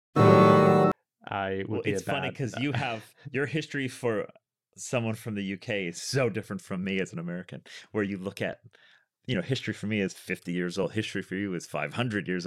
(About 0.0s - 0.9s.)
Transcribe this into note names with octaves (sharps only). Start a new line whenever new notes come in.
A2 D#3 F#3 G3 F#4 E6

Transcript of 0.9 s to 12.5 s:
I well, it's funny because you have your history for someone from the UK is so different from me as an American, where you look at you know history for me is 50 years old history for you is 500 years